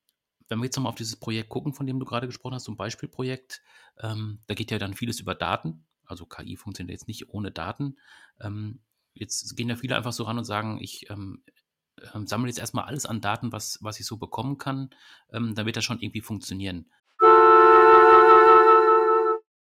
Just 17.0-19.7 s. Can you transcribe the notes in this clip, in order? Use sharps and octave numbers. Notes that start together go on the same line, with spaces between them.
F4 F#4 A4 E6